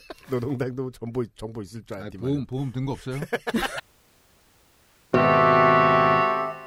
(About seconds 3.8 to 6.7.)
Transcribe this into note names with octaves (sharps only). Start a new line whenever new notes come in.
G#1 B2 C4 F#4 G4 A4 E5